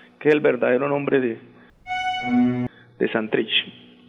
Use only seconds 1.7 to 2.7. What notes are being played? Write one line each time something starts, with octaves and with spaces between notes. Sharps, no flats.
F#5
B2